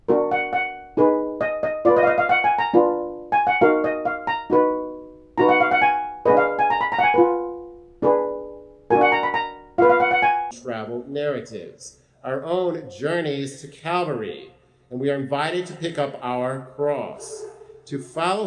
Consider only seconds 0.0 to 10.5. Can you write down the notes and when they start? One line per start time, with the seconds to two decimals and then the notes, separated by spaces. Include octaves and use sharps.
0.08 D4 F#4 A#4
0.31 F#5
0.53 F#5
0.97 D#4 G#4 B4
1.41 D#5
1.63 D#5
1.85 F4 B4 D5
1.97 D#5
2.03 F5
2.07 D#5
2.18 F5
2.29 F#5
2.44 G#5
2.59 A#5
2.74 D4 F4 B4
3.32 G#5
3.47 F#5
3.61 D#4 F#4 A#4 F5
3.84 D#5
4.05 F5
4.27 A#5
4.50 D#4 F#4 B4
5.38 D#4 F#4 B4 A#5
5.49 F#5
5.60 F5
5.71 F#5
5.82 G#5
6.26 D4 G#4 B4 D#5
6.37 F5
6.59 G#5
6.70 A#5
6.81 B5
6.92 A#5
6.99 F#5
7.03 G#5
7.14 F4 B4
8.02 D4 G#4 B4
8.90 D4 F#4 A#4 G#5
9.01 F#5
9.12 A#5
9.23 B5
9.34 A#5
9.78 F4 F5
9.82 B4
9.90 F5
10.00 F#5
10.11 F#5
10.22 G#5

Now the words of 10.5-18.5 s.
travel narratives, our own journeys to Calvary, and we are invited to pick up our cross, to follow